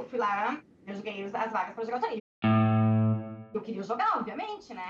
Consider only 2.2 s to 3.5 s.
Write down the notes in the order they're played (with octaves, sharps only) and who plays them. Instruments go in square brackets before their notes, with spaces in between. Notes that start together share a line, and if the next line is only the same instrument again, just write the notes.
[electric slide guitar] A2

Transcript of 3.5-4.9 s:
Eu queria jogar, obviamente, né?